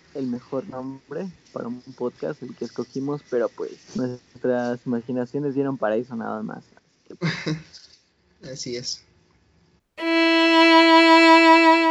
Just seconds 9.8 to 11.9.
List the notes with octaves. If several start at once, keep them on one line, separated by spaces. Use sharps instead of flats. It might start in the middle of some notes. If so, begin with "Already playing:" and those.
E4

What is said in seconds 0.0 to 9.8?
el mejor nombre para un podcast, el que escogimos, pero pues nuestras imaginaciones dieron para eso nada más. Así es.